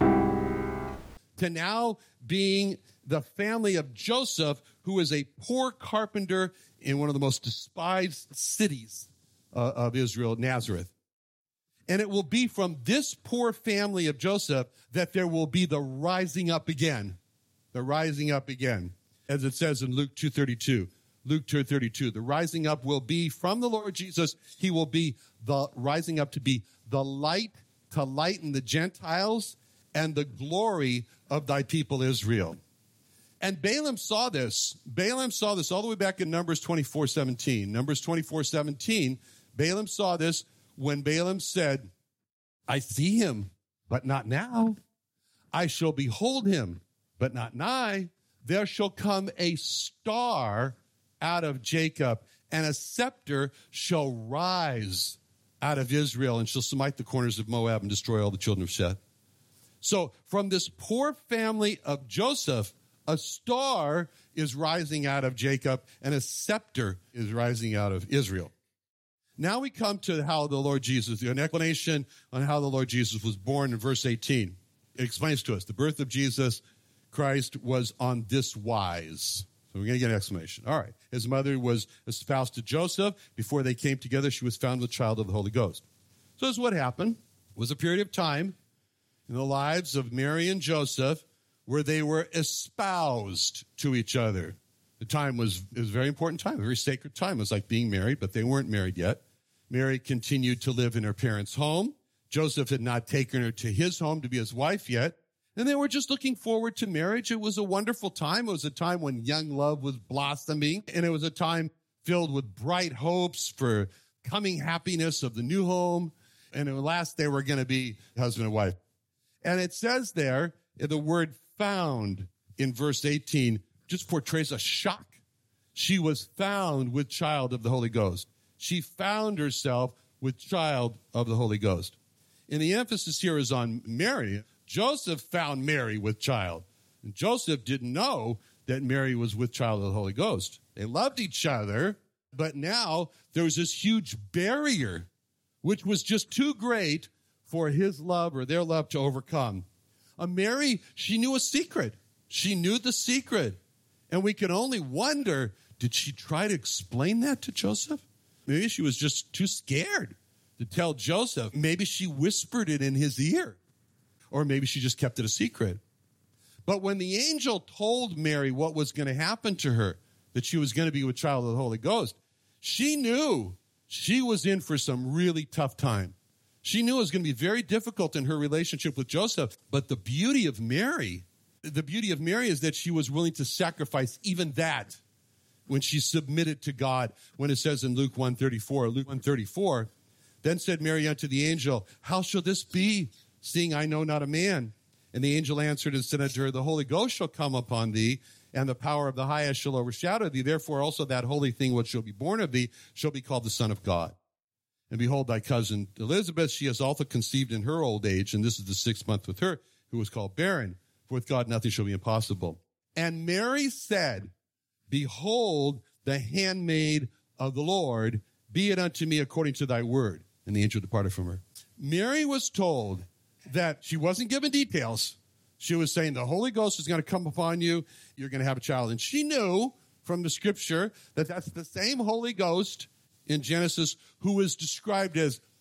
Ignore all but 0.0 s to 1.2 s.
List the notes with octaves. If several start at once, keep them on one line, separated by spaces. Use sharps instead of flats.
C2 G#2 E4 F#4 G4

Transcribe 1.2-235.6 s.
to now being the family of Joseph, who is a poor carpenter in one of the most despised cities uh, of Israel, Nazareth. And it will be from this poor family of Joseph that there will be the rising up again. The rising up again. As it says in Luke 232. Luke 2:32. The rising up will be from the Lord Jesus. He will be the rising up to be the light to lighten the Gentiles and the glory of thy people Israel. And Balaam saw this. Balaam saw this all the way back in Numbers 24, 17. Numbers 24, 17. Balaam saw this when Balaam said, I see him, but not now. I shall behold him, but not nigh. There shall come a star out of Jacob, and a scepter shall rise out of Israel and shall smite the corners of Moab and destroy all the children of Sheth. So from this poor family of Joseph a star is rising out of Jacob and a scepter is rising out of Israel. Now we come to how the Lord Jesus, an explanation on how the Lord Jesus was born in verse 18. It explains to us the birth of Jesus Christ was on this wise. So we're going to get an explanation. All right. His mother was espoused to Joseph. Before they came together, she was found with child of the Holy Ghost. So this is what happened. It was a period of time in the lives of Mary and Joseph where they were espoused to each other. The time was, it was a very important time, a very sacred time. It was like being married, but they weren't married yet. Mary continued to live in her parents' home. Joseph had not taken her to his home to be his wife yet. And they were just looking forward to marriage. It was a wonderful time. It was a time when young love was blossoming and it was a time filled with bright hopes for coming happiness of the new home. And at last they were going to be husband and wife. And it says there, the word found in verse 18 just portrays a shock. She was found with child of the Holy Ghost. She found herself with child of the Holy Ghost. And the emphasis here is on Mary. Joseph found Mary with child. And Joseph didn't know that Mary was with child of the Holy Ghost. They loved each other, but now there was this huge barrier, which was just too great for his love or their love to overcome. A Mary, she knew a secret. She knew the secret. And we can only wonder, did she try to explain that to Joseph? Maybe she was just too scared to tell Joseph. Maybe she whispered it in his ear or maybe she just kept it a secret. But when the angel told Mary what was going to happen to her, that she was going to be with child of the Holy Ghost, she knew she was in for some really tough time. She knew it was going to be very difficult in her relationship with Joseph. But the beauty of Mary, the beauty of Mary is that she was willing to sacrifice even that when she submitted to God. When it says in Luke 134, Luke 134, then said Mary unto the angel, How shall this be? Seeing I know not a man. And the angel answered and said unto her, The Holy Ghost shall come upon thee, and the power of the highest shall overshadow thee. Therefore also that holy thing which shall be born of thee shall be called the Son of God. And behold, thy cousin Elizabeth, she has also conceived in her old age, and this is the sixth month with her, who was called barren. For with God nothing shall be impossible. And Mary said, Behold, the handmaid of the Lord, be it unto me according to thy word. And the angel departed from her. Mary was told that she wasn't given details. She was saying the Holy Ghost is going to come upon you. You're going to have a child. And she knew from the scripture that that's the same Holy Ghost in Genesis who is described as